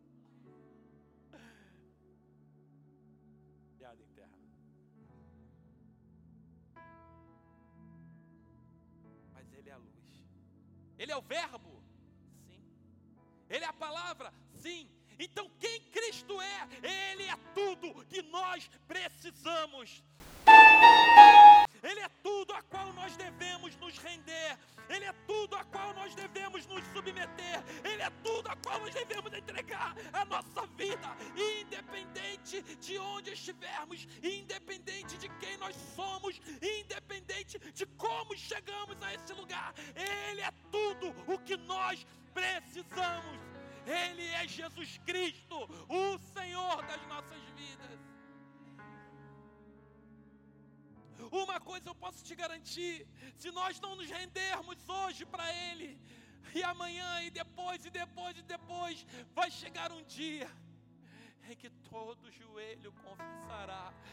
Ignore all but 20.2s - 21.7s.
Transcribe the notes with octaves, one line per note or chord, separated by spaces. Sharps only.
A5
A#5
G#5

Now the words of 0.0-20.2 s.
Piada em terra. Mas Ele é a luz. Ele é o Verbo? Sim. Ele é a palavra? Sim. Então quem Cristo é? Ele é tudo que nós precisamos.